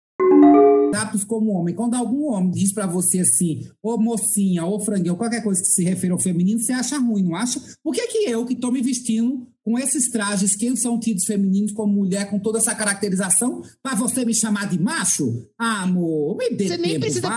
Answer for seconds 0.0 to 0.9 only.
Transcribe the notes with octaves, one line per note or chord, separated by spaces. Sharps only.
F#4
D4
F5
G#4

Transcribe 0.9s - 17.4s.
hábitos como homem, quando algum homem diz para você assim, ou mocinha, ou franguinho, qualquer coisa que se refira ao feminino, você acha ruim, não acha? Por que, que eu, que estou me vestindo com esses trajes que são tidos femininos como mulher, com toda essa caracterização, para você me chamar de macho? Ah, amor, me dê Você nem tempo, precisa vá.